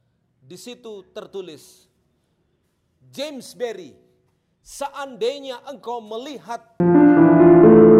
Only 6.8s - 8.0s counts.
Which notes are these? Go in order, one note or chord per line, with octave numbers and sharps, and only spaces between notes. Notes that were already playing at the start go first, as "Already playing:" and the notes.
Already playing: F3
D4
E3
F4
A3